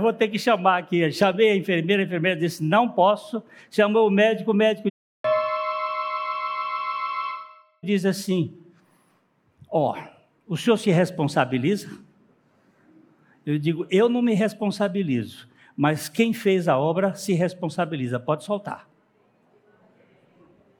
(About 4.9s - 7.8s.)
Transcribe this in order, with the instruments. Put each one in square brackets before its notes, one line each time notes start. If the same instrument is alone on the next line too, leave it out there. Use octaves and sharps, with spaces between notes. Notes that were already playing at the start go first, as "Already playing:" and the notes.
[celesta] D#5 [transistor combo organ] C6 C#6 E6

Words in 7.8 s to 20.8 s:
diz assim: Ó, oh, o senhor se responsabiliza? Eu digo: Eu não me responsabilizo mas quem fez a obra se responsabiliza. Pode soltar.